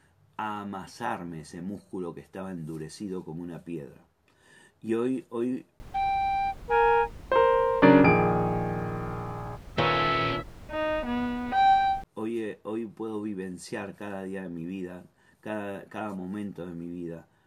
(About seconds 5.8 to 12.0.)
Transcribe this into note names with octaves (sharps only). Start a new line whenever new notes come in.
G5
A#4 G#5
A#4 C5
C#3 F#3 D4 A#4 D5
A#1 D#3 G#4 D7
A#2 D#3 C#4 A4 B4 C#5 E5
D#4
B3
G5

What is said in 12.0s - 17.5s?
Hoy, hoy puedo vivenciar cada día de mi vida, cada, cada momento de mi vida.